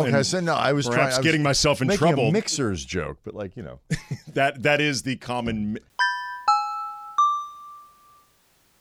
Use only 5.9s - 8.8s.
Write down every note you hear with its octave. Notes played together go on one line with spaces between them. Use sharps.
B5 G6 A6
G#5 E6
D6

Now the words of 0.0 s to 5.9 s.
know. and I said no. I was trying. I was getting myself in trouble. A mixers joke, but like you know, that that is the common.